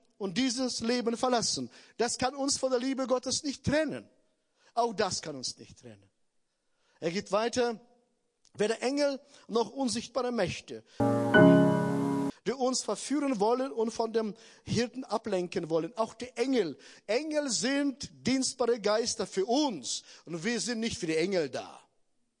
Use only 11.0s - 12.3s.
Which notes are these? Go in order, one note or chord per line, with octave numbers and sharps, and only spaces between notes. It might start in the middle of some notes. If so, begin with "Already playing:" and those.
Already playing: A#2 G#3 C#4
C#3 F3 G#3 F#6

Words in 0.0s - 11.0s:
und dieses Leben verlassen, das kann uns von der Liebe Gottes nicht trennen. Auch das kann uns nicht trennen. Er geht weiter, weder Engel noch unsichtbare Mächte,